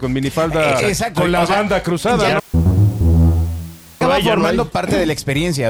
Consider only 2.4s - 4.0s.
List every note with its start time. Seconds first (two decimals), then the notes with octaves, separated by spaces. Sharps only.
2.54 E2
2.66 F#2
2.77 G#2
3.01 E2